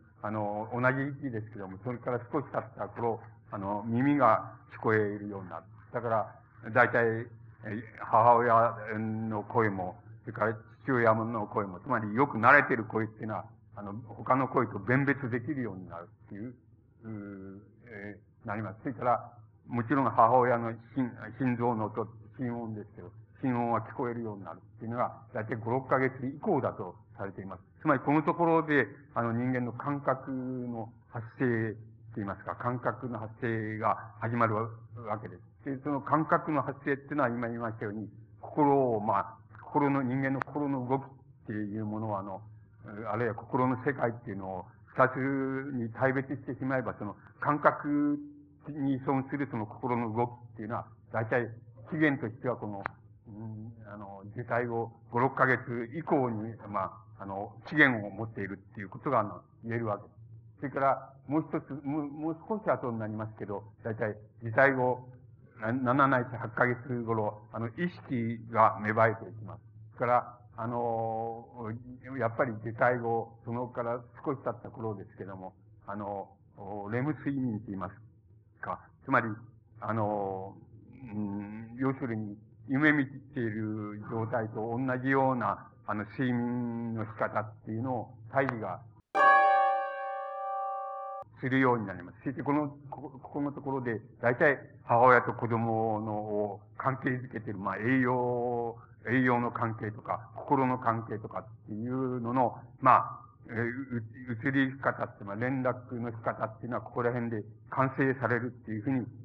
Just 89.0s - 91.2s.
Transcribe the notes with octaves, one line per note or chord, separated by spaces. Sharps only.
C#5 D5 G5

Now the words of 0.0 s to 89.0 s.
あの、同じ時期ですけども、それから少し経った頃、あの、耳が聞こえるようになる。だから、大体、母親の声も、それから父親の声も、つまりよく慣れてる声っていうのは、あの、他の声と弁別できるようになるっていう、うえー、なります。それから、もちろん母親の心心臓の音、心音ですけど、心音は聞こえるようになるっていうのが、だいたい5、6ヶ月以降だとされています。つまりこのところで、あの人間の感覚の発生と言いますか、感覚の発生が始まるわけです。で、その感覚の発生っていうのは今言いましたように、心を、まあ、心の、人間の心の動きっていうものは、あの、あるいは心の世界っていうのを二つに大別してしまえば、その感覚に依存するその心の動きっていうのは、大体期限としてはこの、あの、受胎後5、6ヶ月以降に、まあ、あの、期限を持っているっていうことが、あの、言えるわけです。それから、もう一つ、もうもう少し後になりますけど、大体、受胎後、7ないし8ヶ月頃、あの、意 識が芽生えていきます。それから、あの、やっぱり受胎後、そのから少し経った頃ですけども、あの、レム睡眠と言いますか。つまり、あの、うん、要するに、夢見ている状態と同じような、あの、睡眠の仕方っていうのを、大義が